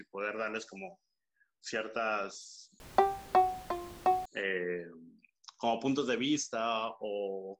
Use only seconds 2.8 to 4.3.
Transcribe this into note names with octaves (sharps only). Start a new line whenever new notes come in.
G4
F#4
F4
F#4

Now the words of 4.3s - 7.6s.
eh, como puntos de vista o